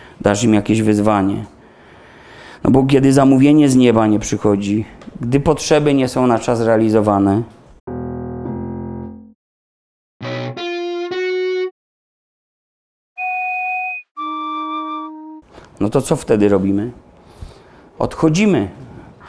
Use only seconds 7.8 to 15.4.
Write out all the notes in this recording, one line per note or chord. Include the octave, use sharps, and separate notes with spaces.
E1
F1
B2 C#5
F4
F#4
F#5 D#7
D#4 D6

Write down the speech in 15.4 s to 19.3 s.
no to co wtedy robimy? Odchodzimy.